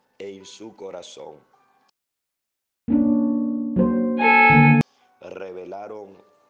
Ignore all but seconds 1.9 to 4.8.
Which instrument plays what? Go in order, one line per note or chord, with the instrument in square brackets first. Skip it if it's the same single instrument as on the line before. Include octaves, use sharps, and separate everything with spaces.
[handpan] A#3 C#4 D4
F#3 A#3 C5
[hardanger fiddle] A4 G#5
[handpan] D3 D#3 A#3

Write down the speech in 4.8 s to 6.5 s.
Revelaron